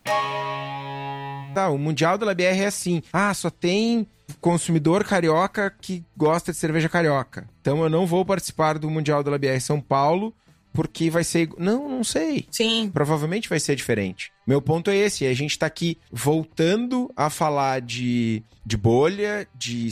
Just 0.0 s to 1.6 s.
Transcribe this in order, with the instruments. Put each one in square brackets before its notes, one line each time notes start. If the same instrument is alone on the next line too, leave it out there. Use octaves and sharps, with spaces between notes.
[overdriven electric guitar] C#3 [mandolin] D#5 G#5 C#6